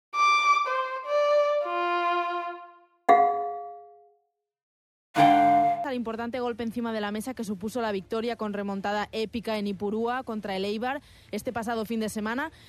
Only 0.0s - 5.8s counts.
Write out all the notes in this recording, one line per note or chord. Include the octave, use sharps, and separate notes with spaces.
D6
C5
D5
F4
G#4 F5 F#5
G#2 D3 F5 G5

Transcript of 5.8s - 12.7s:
al importante golpe encima de la mesa que supuso la victoria con remontada épica en Ipurúa contra el Eibar este pasado fin de semana,